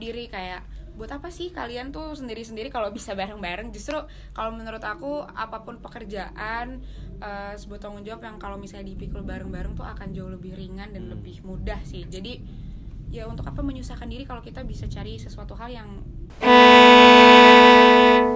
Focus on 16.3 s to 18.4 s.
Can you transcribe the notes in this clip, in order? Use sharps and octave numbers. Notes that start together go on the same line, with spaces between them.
A3 B3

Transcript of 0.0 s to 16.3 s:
diri kayak buat apa sih kalian tuh sendiri-sendiri kalau bisa bareng-bareng justru kalau menurut aku apa pun pekerjaan uh, sebuah tanggung jawab yang kalau misalnya dipikul bareng-bareng tuh akan jauh lebih ringan dan hmm. lebih mudah sih jadi ya untuk apa menyusahkan diri kalau kita bisa cari sesuatu hal yang